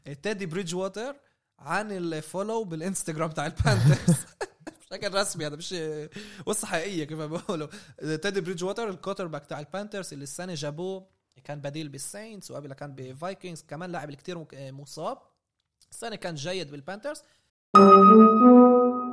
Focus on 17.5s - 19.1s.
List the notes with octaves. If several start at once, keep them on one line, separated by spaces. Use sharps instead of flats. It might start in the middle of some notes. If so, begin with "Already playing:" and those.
G3 D#6
A3
B3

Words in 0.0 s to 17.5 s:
تيدي بريدج ووتر unfollow بالإنستغرام تاع البانترز. بشكل رسمي هذا مش قصه حقيقية كيف ما بيقولوا تيدي بريدج ووتر ال quarterback تاع البانترز اللي السنة جابوه كان بديل بالساينتس وقبلها كان بفايكنجز كمان لاعب اللي مك- مصاب. السنة كان جيد بالبانترز